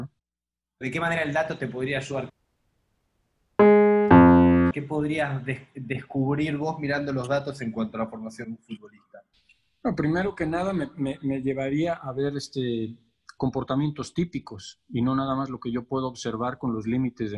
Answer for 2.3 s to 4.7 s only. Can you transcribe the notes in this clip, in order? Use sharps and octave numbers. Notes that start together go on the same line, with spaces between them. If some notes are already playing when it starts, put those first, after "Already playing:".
G#3
F2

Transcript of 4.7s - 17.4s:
¿Qué podrías descubrir vos mirando los datos en cuanto a la formación de un futbolista? Primero que nada me, llevaría a ver este, comportamientos típicos y no nada más lo que yo puedo observar con los límites de